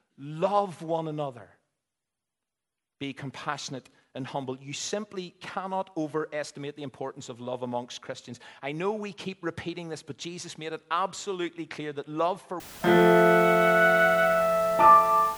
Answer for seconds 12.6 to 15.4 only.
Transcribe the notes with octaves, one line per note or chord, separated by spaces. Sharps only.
F3 A3 E5 F#5
A5 D6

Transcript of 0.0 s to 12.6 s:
love one another, be compassionate and humble. You simply cannot overestimate the importance of love amongst Christians. I know we keep repeating this, but Jesus made it absolutely clear that love for